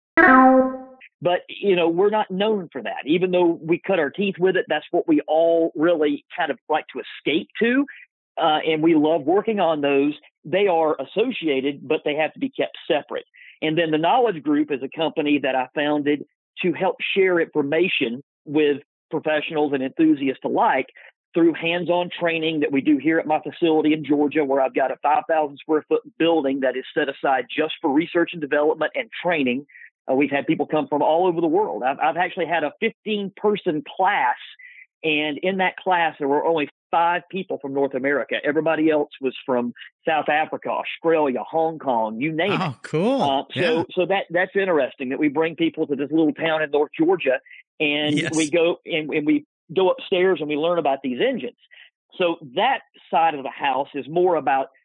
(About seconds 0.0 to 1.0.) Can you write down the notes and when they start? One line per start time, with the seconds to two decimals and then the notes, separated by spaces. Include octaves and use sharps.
0.17 E4
0.23 F#4
0.28 C4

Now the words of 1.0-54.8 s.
but you know, we're not known for that. Even though we cut our teeth with it, that's what we all really kind of like to escape to. Uh, and we love working on those they are associated, but they have to be kept separate. And then the Knowledge Group is a company that I founded to help share information with professionals and enthusiasts alike through hands-on training that we do here at my facility in Georgia, where I've got a 5,000 square foot building that is set aside just for research and development and training. Uh, we've had people come from all over the world. I've, I've actually had a 15 person class and in that class, there were only five people from North America. Everybody else was from South Africa, Australia, Hong Kong, you name oh, it. cool. Uh, so, yeah. so that, that's interesting that we bring people to this little town in North Georgia and yes. we go and, and we go upstairs and we learn about these engines. So that side of the house is more about